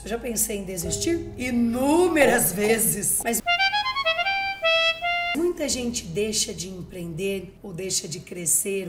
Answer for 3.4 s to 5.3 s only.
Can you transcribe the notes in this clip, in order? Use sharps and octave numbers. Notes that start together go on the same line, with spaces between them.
F5
G5
G#5
C6
C#6
E5
F5
G5
E5
F5